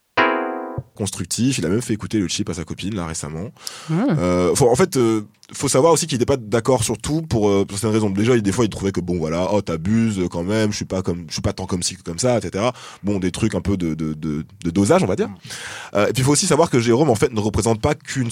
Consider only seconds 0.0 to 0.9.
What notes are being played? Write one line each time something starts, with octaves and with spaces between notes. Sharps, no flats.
B3 C4 E4 F#4 G#4 A#4